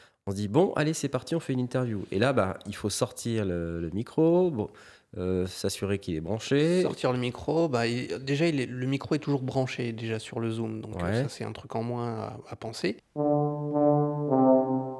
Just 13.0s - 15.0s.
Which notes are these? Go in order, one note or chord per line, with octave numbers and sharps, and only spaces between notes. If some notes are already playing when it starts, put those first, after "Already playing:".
D3
D3
C3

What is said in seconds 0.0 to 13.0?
on se dit bon, allez, c'est parti, on fait une interview. Et là, bah, il faut sortir le, le micro, bon, euh, s'assurer qu'il est branché. Sortir le micro, bah, il- déjà il est- le micro est toujours branché déjà sur le zoom, donc Ouais. ça c'est un truc en moins à, à penser.